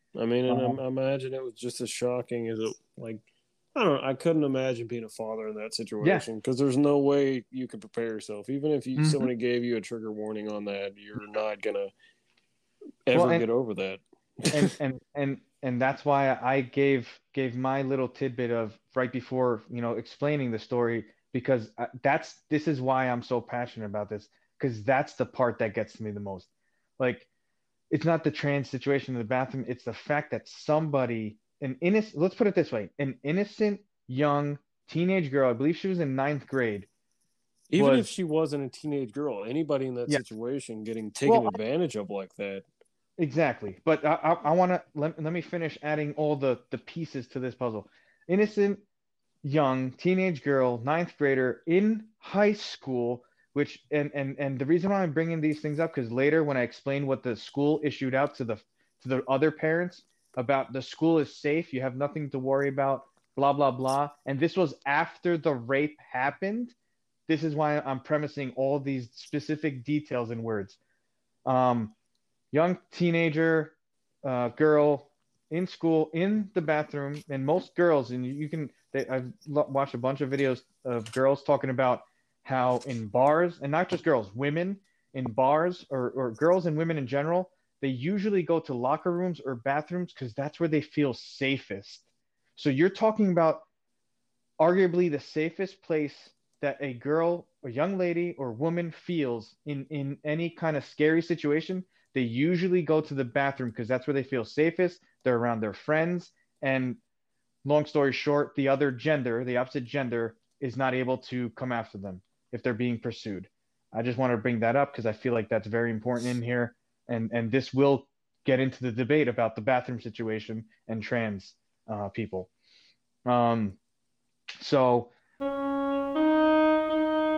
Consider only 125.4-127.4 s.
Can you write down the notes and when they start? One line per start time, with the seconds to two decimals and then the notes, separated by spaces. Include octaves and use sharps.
125.41 C#4
126.16 D#4
126.89 D#4